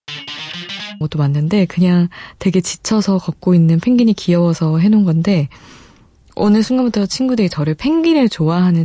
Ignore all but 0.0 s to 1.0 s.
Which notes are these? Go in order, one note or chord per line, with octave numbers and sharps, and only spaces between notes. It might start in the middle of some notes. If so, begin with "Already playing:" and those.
D3
D3
D#3
F3
G3
G#3